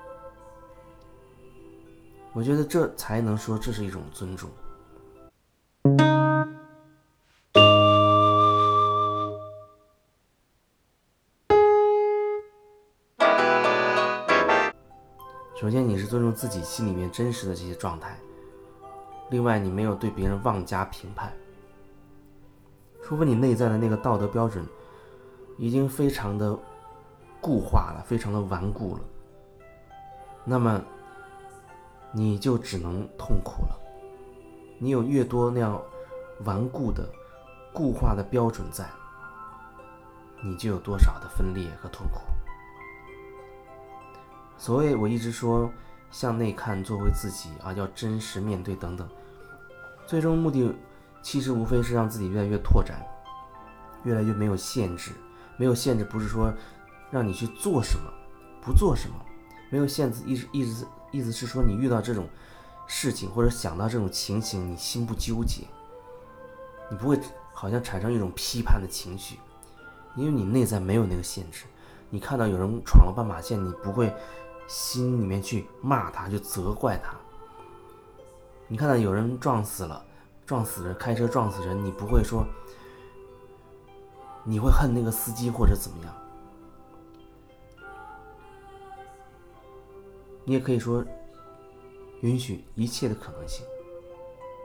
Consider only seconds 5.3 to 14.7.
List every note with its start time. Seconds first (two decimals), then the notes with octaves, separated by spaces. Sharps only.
5.85 C#3
5.99 D#4
7.55 G#2 D#5 D6 F7
11.50 G#4
13.20 D#3 G#3 B3 C#4 E4 D#5 D6
13.38 B2 E3 G4 B4 E5
13.64 A2 D#4 D5 D6
13.96 D#5 C#6
14.28 E2 F3 G3 C#4 D#4 E4 C#5 C#6
14.49 D#3 A3 F4 G4 A5